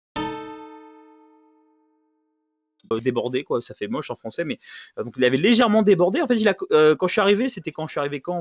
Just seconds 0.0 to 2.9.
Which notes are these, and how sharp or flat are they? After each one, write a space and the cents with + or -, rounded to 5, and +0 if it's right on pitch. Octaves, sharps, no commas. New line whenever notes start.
D#4 +0 A4 +0 A5 +20